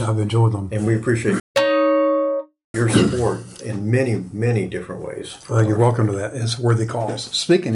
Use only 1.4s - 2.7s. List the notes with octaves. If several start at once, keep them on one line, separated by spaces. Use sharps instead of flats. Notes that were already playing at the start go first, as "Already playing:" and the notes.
D#4 C#5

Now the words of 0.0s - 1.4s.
I've enjoyed them. And we appreciate